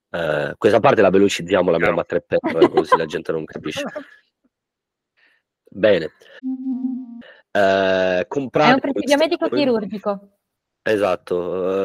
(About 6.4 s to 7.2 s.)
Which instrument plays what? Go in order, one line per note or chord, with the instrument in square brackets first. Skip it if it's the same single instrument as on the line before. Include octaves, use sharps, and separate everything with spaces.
[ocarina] C4
C4
A#3
C4
A#3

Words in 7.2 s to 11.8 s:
Eh, comprate È un presidio queste- medico-chirurgico. Esatto.